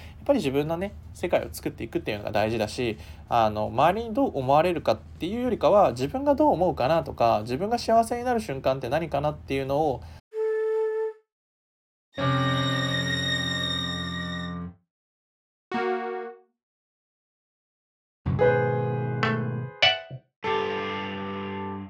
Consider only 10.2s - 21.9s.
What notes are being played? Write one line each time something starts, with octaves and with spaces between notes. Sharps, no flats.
A4
F2 C3 C4 C#4 A#6
A#3 F#4
C#2 F#2 B2
G#2 B2 D#3 G#4 B4 C5
A3
D5 E5 F#5
G2 F4 G4 A4